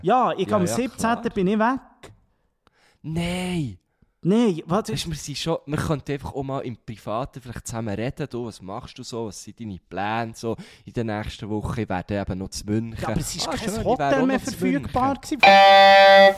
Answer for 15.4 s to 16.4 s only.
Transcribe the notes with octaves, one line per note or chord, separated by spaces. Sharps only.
D5 G5